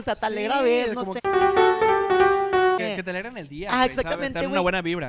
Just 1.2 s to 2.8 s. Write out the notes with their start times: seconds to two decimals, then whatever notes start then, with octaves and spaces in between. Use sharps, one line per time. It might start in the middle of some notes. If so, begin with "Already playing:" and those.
1.24 G4
1.33 F#4
1.41 G4
1.56 F#4 A4
1.81 A4
1.88 G4
2.10 F#4
2.20 G4
2.53 F#4